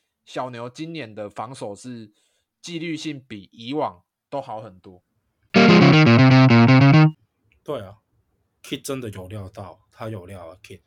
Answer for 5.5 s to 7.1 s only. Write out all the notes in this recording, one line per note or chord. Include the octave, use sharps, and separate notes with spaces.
G3 A#3
F3 G#3
C#3 F3
D#3
A#2
C3
C3
A#2
C3
C#3
D#3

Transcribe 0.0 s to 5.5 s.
小牛今年的防守是纪律性比以往都好很多。